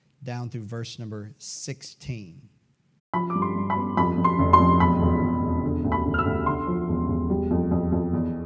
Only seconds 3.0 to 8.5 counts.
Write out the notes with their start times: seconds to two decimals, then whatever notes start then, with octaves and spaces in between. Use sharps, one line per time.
3.14 F3 B5
3.30 D6
3.35 G2
3.42 C6
3.56 G2
3.70 B5
3.76 B3
3.97 F2 B5
4.17 F2
4.24 C6
4.39 F1
4.53 C6
4.60 F2
4.80 E1 B5
5.01 E1
5.22 E1
5.43 E1
5.63 D3
5.84 D2
5.92 B5
6.06 D2
6.14 F6
6.19 E6
6.25 D2
6.46 D3 C6
6.67 F3
6.89 E1
7.09 E1
7.30 G3
7.51 F2
7.71 F2
7.92 F2
8.13 E2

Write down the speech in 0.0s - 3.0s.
down through verse number 16.